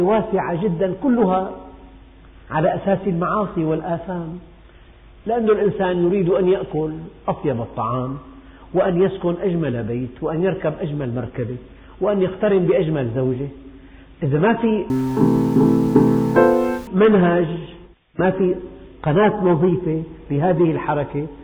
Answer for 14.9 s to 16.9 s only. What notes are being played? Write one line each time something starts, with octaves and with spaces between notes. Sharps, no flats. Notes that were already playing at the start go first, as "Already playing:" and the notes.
Already playing: C3
C3 E3 A3
C3 E3 A3
C3 E3 A3
B3 F4 A4 C5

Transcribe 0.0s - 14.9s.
واسعة جدا كلها على أساس المعاصي والآثام. لأن الإنسان يريد أن يأكل أطيب الطعام وأن يسكن أجمل بيت وأن يركب أجمل مركبة وأن يقترن بأجمل زوجة. إذا ما في